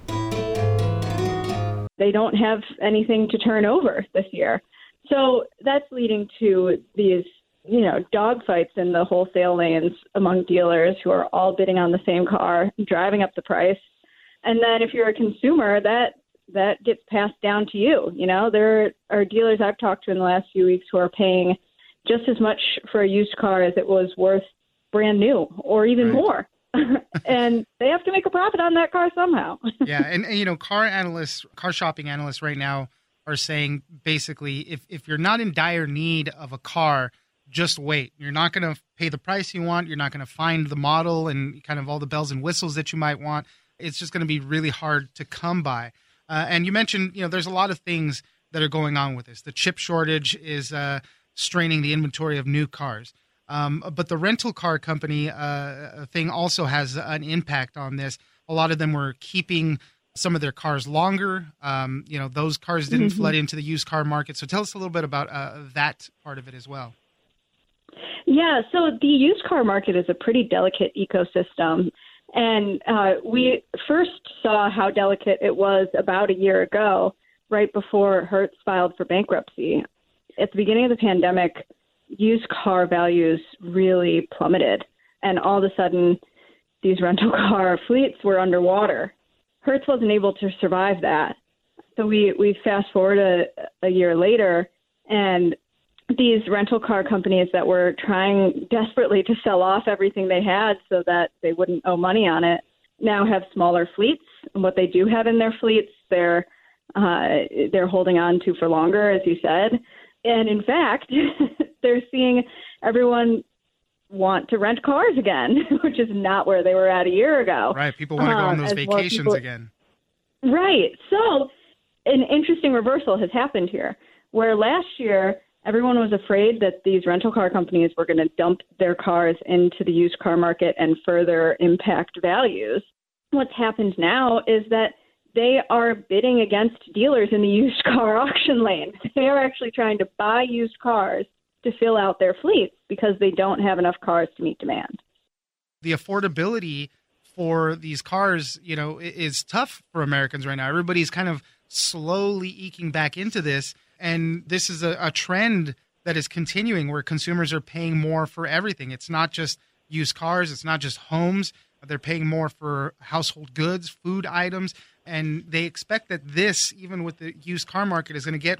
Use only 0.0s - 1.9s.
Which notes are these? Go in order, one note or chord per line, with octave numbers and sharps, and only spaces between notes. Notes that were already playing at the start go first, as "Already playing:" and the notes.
A2 E4
A3 E4
G#2 F4
E3
G#2 F#4
F4
F#4
G#3
F#4
G#2 F4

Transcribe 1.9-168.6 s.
They don't have anything to turn over this year. So that's leading to these, you know, dogfights in the wholesale lanes among dealers who are all bidding on the same car, driving up the price. And then if you're a consumer, that that gets passed down to you. You know, there are dealers I've talked to in the last few weeks who are paying just as much for a used car as it was worth brand new or even right. more. and they have to make a profit on that car somehow. yeah, and, and, you know, car analysts, car shopping analysts right now are saying basically if if you're not in dire need of a car, just wait. You're not going to pay the price you want. You're not going to find the model and kind of all the bells and whistles that you might want. It's just going to be really hard to come by. Uh, and you mentioned, you know, there's a lot of things that are going on with this. The chip shortage is uh, straining the inventory of new cars. Um, but the rental car company uh, thing also has an impact on this. A lot of them were keeping some of their cars longer. Um, you know, those cars didn't mm-hmm. flood into the used car market. So tell us a little bit about uh, that part of it as well. Yeah, so the used car market is a pretty delicate ecosystem. And uh, we first saw how delicate it was about a year ago, right before Hertz filed for bankruptcy. At the beginning of the pandemic, used car values really plummeted. And all of a sudden, these rental car fleets were underwater. Hertz wasn't able to survive that. So we, we fast forward a, a year later, and these rental car companies that were trying desperately to sell off everything they had so that they wouldn't owe money on it now have smaller fleets. And what they do have in their fleets, they're uh, they're holding on to for longer, as you said. And in fact, they're seeing everyone want to rent cars again, which is not where they were at a year ago. Right. People want to go on um, those vacations people, again. Right. So an interesting reversal has happened here, where last year everyone was afraid that these rental car companies were going to dump their cars into the used car market and further impact values. What's happened now is that they are bidding against dealers in the used car auction lane. They are actually trying to buy used cars to fill out their fleets because they don't have enough cars to meet demand. The affordability for these cars, you know, is tough for Americans right now. Everybody's kind of slowly eking back into this, and this is a, a trend that is continuing where consumers are paying more for everything. It's not just used cars, it's not just homes. They're paying more for household goods, food items, and they expect that this, even with the used car market, is going to get